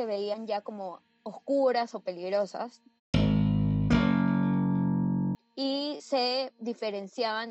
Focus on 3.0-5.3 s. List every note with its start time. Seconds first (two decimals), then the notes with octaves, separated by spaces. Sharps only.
3.14 G#1
3.90 F#1 A#3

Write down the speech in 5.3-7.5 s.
y se diferenciaban